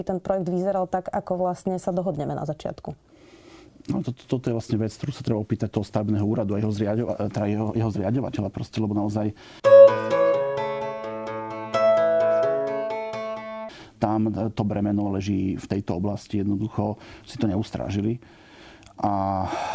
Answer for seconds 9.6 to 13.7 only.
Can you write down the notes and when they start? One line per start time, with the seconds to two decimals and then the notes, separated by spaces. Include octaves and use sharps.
9.64 A2 C#5
9.87 A2 B4
10.11 E3 C#5
10.34 C#3
10.57 A3
10.81 A3
11.04 A2
11.27 A2
11.51 A3
11.73 A2 E5
11.97 E3
12.20 A2
12.43 C#3
12.67 A3
12.90 A3
13.13 A3
13.37 A3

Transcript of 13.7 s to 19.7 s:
tam to bremeno leží v tejto oblasti, jednoducho si to neustrážili. A